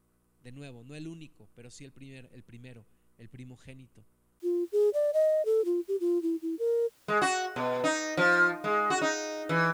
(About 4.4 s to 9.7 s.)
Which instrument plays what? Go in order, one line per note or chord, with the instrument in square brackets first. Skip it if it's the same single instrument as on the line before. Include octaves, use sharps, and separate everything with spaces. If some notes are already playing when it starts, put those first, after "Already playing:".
[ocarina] F4
G#4
D5
D#5
A4
F4
G4
F4
E4
E4
A#4
[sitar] G#3
F#4
B2
D#4
F3
G#3
F#4
D#4
E3